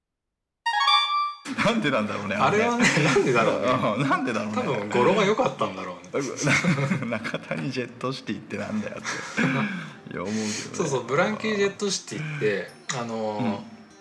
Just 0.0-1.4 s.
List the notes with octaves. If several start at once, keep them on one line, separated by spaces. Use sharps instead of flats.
A#5
G#5
C#6
D6